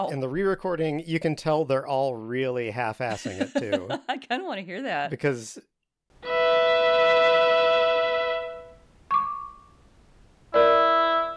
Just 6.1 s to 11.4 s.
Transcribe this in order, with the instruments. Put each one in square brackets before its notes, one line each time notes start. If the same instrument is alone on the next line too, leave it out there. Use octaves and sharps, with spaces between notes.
[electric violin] B4 E5
[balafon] C#6 D6
[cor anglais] E4 [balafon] A#4 D5